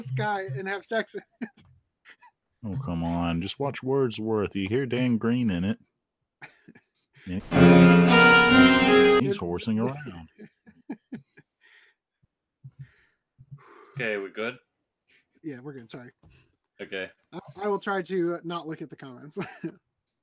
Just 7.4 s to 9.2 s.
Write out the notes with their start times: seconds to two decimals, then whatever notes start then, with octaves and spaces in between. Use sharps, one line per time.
7.52 F2 C#3 F3
8.05 B3 A#4
8.50 F#2 C4
8.87 G#4